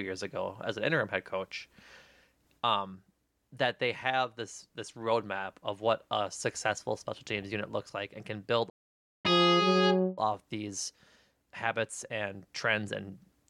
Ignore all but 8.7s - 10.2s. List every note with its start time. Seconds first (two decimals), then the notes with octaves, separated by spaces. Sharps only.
9.27 F3 G#4
9.62 F#3